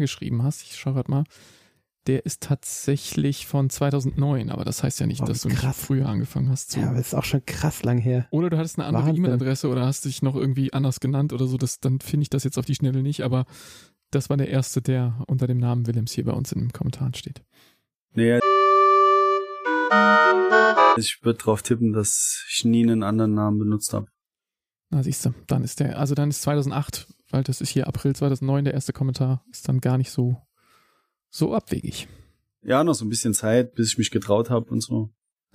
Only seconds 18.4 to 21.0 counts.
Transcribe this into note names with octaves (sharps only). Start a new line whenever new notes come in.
G4 D5
D#4 B4
G#3 A#4 D#5 F#5
F#4
A3 F#4 A4
E4 G#4 C5 D5